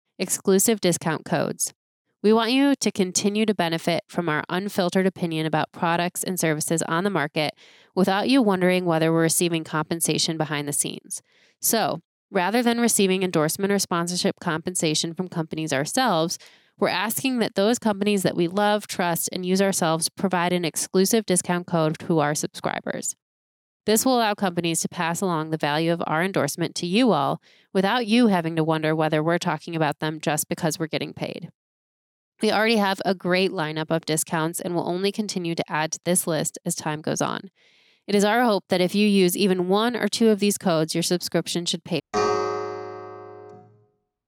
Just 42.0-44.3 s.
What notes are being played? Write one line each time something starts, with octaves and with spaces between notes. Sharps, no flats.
G#2 F#3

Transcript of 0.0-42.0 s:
exclusive discount codes. We want you to continue to benefit from our unfiltered opinion about products and services on the market without you wondering whether we're receiving compensation behind the scenes. So, rather than receiving endorsement or sponsorship compensation from companies ourselves, we're asking that those companies that we love, trust, and use ourselves provide an exclusive discount code to our subscribers. This will allow companies to pass along the value of our endorsement to you all without you having to wonder whether we're talking about them just because we're getting paid. We already have a great lineup of discounts and will only continue to add to this list as time goes on. It is our hope that if you use even one or two of these codes, your subscription should pay